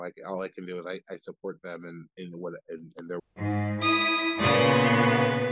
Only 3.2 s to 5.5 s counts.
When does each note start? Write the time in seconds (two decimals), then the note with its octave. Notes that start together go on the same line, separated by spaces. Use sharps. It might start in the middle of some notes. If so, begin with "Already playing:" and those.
3.37 G#2
3.82 E4 D#6
4.39 A#2 C#3 B3 D5 D#6
4.69 B4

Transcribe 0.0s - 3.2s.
like all I can do is I, I support them in in what in, in their